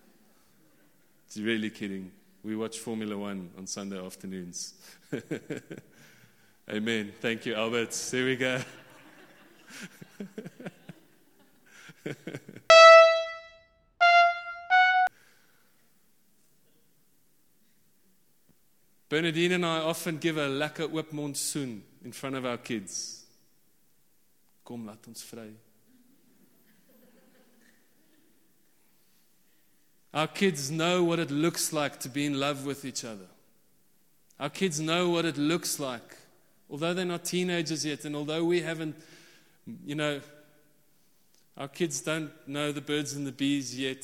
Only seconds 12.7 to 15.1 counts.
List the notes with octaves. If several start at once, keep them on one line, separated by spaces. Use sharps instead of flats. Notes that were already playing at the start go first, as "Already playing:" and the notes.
Already playing: E5
F5
F#5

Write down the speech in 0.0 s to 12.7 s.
It's really kidding. We watch Formula One on Sunday afternoons. Amen. Thank you, Albert. There we go.